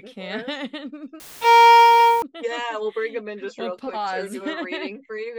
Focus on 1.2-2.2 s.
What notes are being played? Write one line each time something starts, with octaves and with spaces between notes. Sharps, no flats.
A#4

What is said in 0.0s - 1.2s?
for us? can